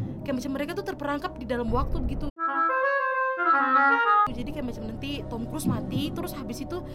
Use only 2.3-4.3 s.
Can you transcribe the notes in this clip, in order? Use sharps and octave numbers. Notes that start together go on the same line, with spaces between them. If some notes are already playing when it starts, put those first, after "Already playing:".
E4
C#4
E4
C5
C#5
C5
C5
F4
E4
C#4
C4
C#4
A#4
G#4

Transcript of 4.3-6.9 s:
Jadi kayak macam nanti Tom Cruise mati terus habis itu